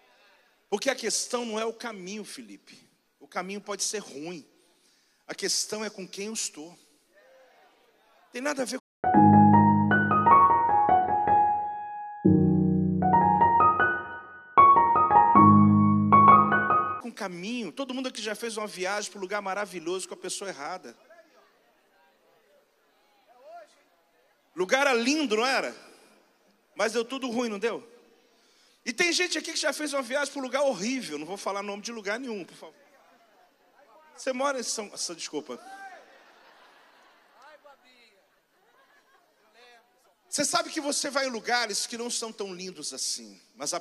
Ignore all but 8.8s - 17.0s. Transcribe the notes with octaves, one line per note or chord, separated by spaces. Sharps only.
F#5
G#2 D#3 G#5
G#5
A#5
F#6
D#6
A#5
C#6
A#5
G#5
F#5
G#5
G#5
F#2 D#3
F#5
A#5
G#5
A#5
D#6
F#6
C#6
A#5
D#6
G#5
A#5
G#2 D#3 C#6
C#6
C#6
D#6
F#6
D#6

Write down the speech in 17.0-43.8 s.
com caminho. Todo mundo aqui já fez uma viagem para um lugar maravilhoso com a pessoa errada. Lugar era lindo, não era? Mas deu tudo ruim, não deu? E tem gente aqui que já fez uma viagem para um lugar horrível. Não vou falar nome de lugar nenhum, por favor. Você mora em São. Desculpa. Você sabe que você vai em lugares que não são tão lindos assim, mas a